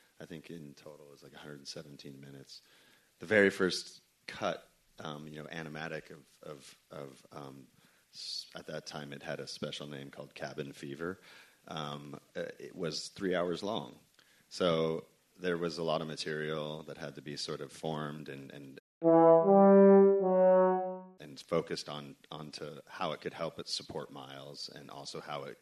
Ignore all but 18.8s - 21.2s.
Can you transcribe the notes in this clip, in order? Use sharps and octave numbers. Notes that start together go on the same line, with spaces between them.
E3
G3
F#3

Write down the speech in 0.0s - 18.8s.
I think in total is like 117 minutes. The very first cut, um, you know, animatic of of, of um, at that time it had a special name called Cabin Fever. Um, uh, it was three hours long. So there was a lot of material that had to be sort of formed and, and,